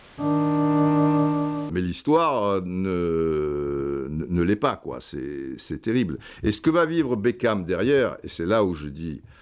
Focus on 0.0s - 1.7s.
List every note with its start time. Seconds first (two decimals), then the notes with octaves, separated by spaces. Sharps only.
0.21 D#3 D4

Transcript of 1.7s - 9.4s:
Mais l'histoire ne, ne, l'est pas, quoi. C'est terrible. Et ce que va vivre Beckham derrière, et c'est là où je dis